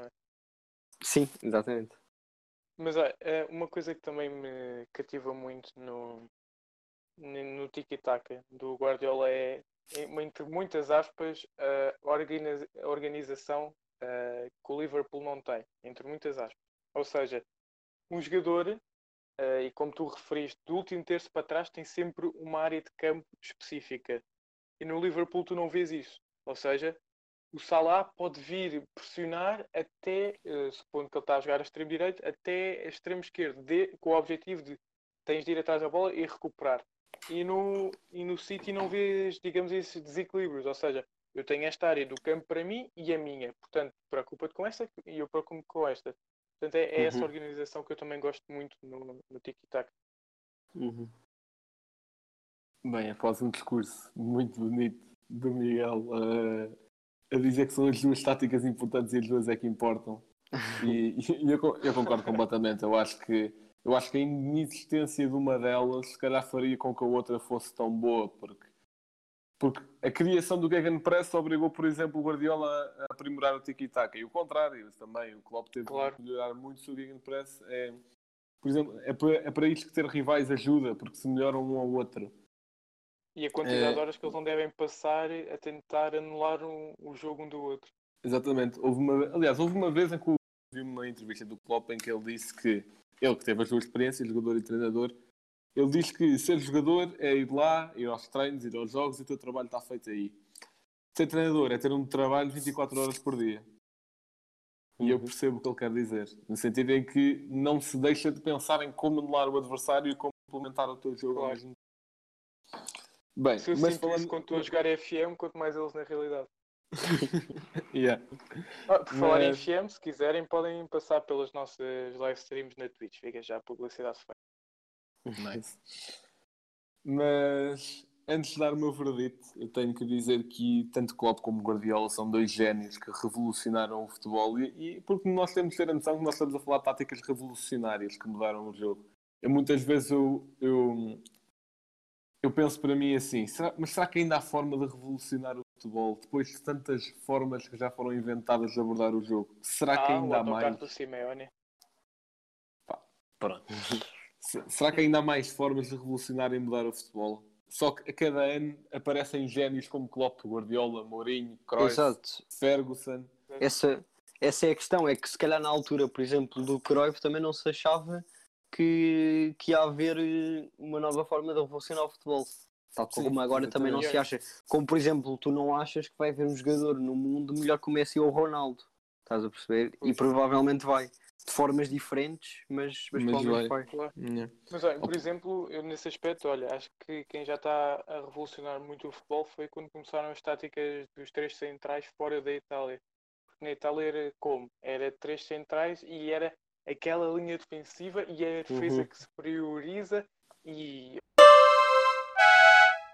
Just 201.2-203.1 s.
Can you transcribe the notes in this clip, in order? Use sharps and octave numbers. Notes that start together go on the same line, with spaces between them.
C5 D5 C6 E6
E5 F#5 G#5